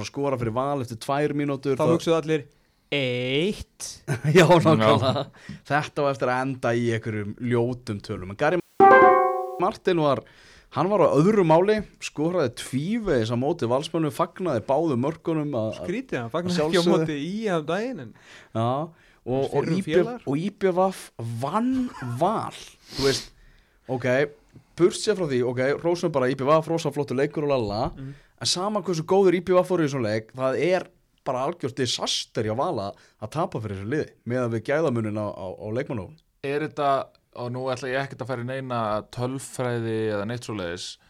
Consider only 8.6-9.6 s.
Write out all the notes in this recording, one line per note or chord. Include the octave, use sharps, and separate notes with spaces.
G4
C5
F#4